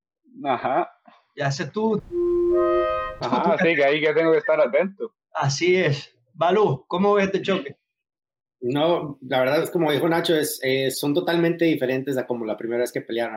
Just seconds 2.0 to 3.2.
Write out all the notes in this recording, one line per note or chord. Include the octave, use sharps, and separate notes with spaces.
F4
C5 D#5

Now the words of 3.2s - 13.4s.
Ajá, sí, que ahí que tengo que estar atento. Así es. Balú, ¿cómo ves este choque? No, la verdad es como dijo Nacho, es, son totalmente diferentes a como la primera vez que pelearon.